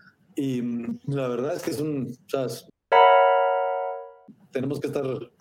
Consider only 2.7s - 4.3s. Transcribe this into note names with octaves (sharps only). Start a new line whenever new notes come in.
A#4 C#5 E5 F#5 A#5 B5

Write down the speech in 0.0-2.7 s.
Y mm, la verdad es que es un, o sea,